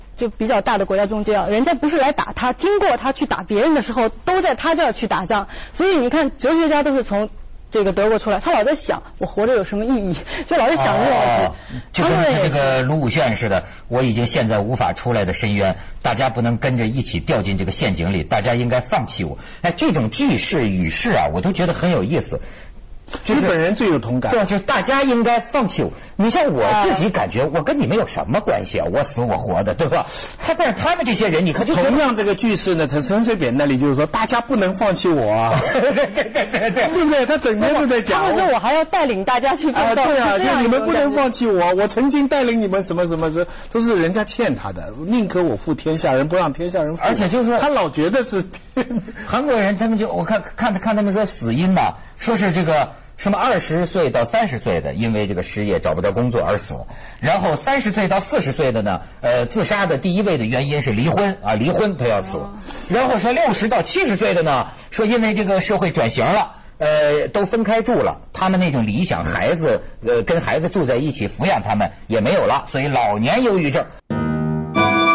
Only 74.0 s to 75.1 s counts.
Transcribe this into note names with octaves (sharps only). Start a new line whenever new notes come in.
D#2
E4 B4 F#5 D6